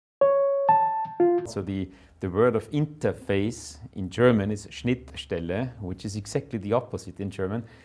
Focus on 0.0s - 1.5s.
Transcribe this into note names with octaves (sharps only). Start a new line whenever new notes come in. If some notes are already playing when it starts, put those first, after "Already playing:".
C#5
A5
F4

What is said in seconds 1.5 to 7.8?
So the, the word of interface in German is Schnittstelle, which is exactly the opposite in German.